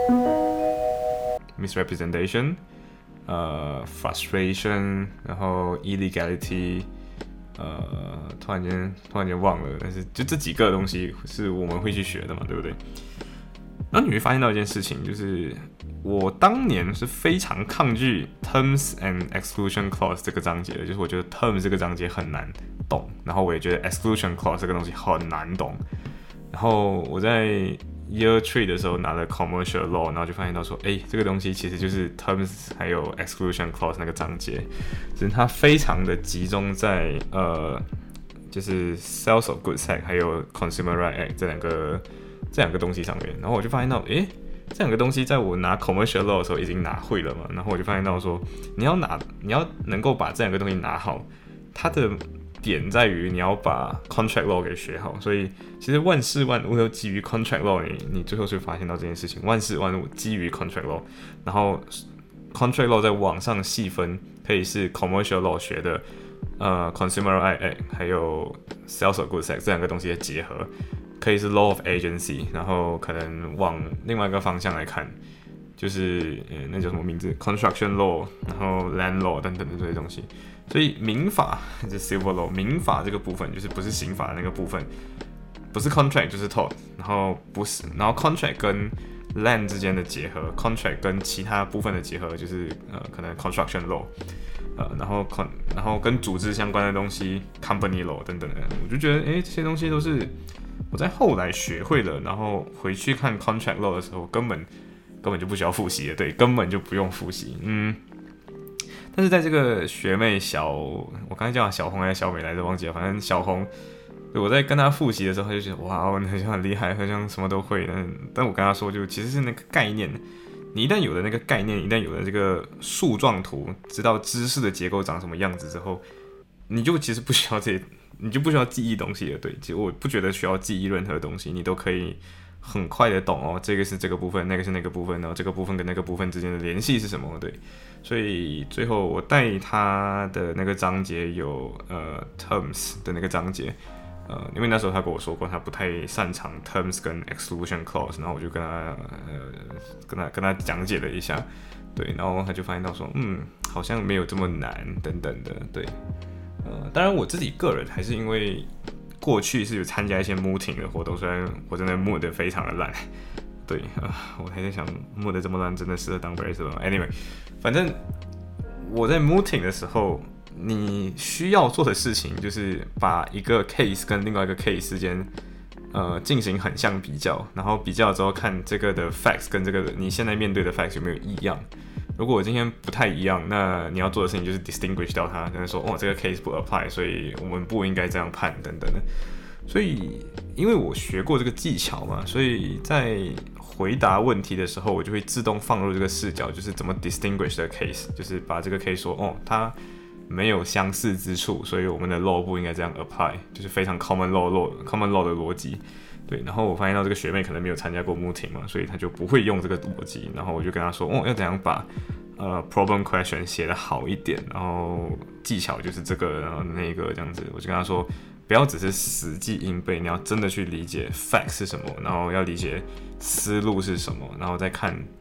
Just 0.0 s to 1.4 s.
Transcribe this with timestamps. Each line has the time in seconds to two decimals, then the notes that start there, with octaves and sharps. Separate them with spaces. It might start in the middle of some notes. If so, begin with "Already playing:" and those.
Already playing: B4 F#5
0.09 B3
0.25 D#4 F#5
0.59 D#5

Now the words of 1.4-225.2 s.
misrepresentation。呃，frustration，然后 illegality，呃，突然间突然间忘了，但是就这几个东西是我们会去学的嘛，对不对？然后你会发现到一件事情，就是 我当年是非常抗拒 terms and exclusion clause 这个章节的，就是我觉得 terms 这个章节很难 懂，然后我也觉得 exclusion clause 这个东西很难懂，然后我在。Year Three 的时候拿了 Commercial Law，然后就发现到说，哎，这个东西其实就是 Terms 还有 Exclusion Clause 那个章节，只是它非常的集中在呃，就是 Sales of Goods Act 还有 Consumer Right Act 这两个 这两个东西上面。然后我就发现到，哎，这两个东西在我拿 Commercial Law 的时候已经拿会了嘛。然后我就发现到说，你要拿，你要能够把这两个东西拿好，它的 点在于你要把 contract law 给学好，所以其实万事万物都基于 contract law。你你最后会发现到这件事情，万事万物基于 contract law。然后 contract law 在网上细分，可以是 commercial law 学的，呃，consumer IA，还有 sales of goods act 这两个东西的结合，可以是 law of agency。然后可能往另外一个方向来看，就是呃那叫什么名字？construction law，然后 land law 等等的这些东西。所以民法 就 civil law，民法这个部分就是不是刑法的那个部分，不是 contract 就是 tort，然后不是，然后 contract 跟 land 之间的结合，contract 跟其他部分的结合就是呃可能 construction law，呃然后 con 然后跟组织相关的东西 company law 等等的，我就觉得诶，这些东西都是 我在后来学会了，然后回去看 contract law 的时候根本 根本就不需要复习的，对，根本就不用复习，嗯。但是在这个学妹小，我刚才叫小红还是小美来着，忘记了。反正小红，我在跟她复习的时候，她就觉得哇，好像很厉害，好像什么都会。但但我跟她说，就其实是那个概念，你一旦有了那个概念，一旦有了这个树状图，知道知识的结构长什么样子之后，你就其实不需要这，你就不需要记忆东西了。对，其实我不觉得需要记忆任何东西，你都可以很快的懂哦，这个是这个部分，那个是那个部分，然后这个部分跟那个部分之间的联系是什么？对，所以最后我带他的那个章节有呃 terms 的那个章节，呃，因为那时候他跟我说过他不太擅长 terms 跟 exclusion clause，然后我就跟他呃 跟他跟他讲解了一下，对，然后他就发现到说，嗯，好像没有这么难等等的，对，呃，当然我自己个人还是因为。过去是有参加一些 mooting 的活动，虽然我真的 moot 的非常的烂，对啊，我还在想 moot 的这么烂，真的适合当 b r a c e 吗？Anyway，反正 我在 mooting 的时候，你需要做的事情就是把一个 case 跟另外一个 case 之间，呃，进行横向比较，然后比较之后看这个的 facts 跟这个你现在面对的 facts 有没有异样。如果我今天不太一样，那你要做的事情就是 distinguish 掉它，可能说哦这个 case 不 apply，所以我们不应该这样判等等的。所以因为我学过这个技巧嘛，所以在 回答问题的时候，我就会自动放入这个视角，就是怎么 distinguish 的 case，就是把这个 case 说哦它 没有相似之处，所以我们的 law 不应该这样 apply，就是非常 common law law common law 的逻辑。对，然后我发现到这个学妹可能没有参加过 mooting 嘛，所以她就不会用这个逻辑。然后我就跟她说，哦，要怎样把 呃 problem question 写得好一点，然后 技巧就是这个，然后那个这样子。我就跟她说，不要只是死记硬背，你要真的去理解 fact 是什么，然后要理解 思路是什么，然后再看，